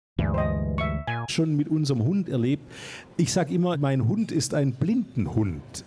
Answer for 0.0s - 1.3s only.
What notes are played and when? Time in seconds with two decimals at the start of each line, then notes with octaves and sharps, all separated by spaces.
0.18 D2 G2 E3 G#3
0.34 C5 D#5
0.78 E5 C#6
1.07 A#2 G#5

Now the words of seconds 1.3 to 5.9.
schon mit unserem Hund erlebt? Ich sage immer, mein Hund ist ein Blindenhund.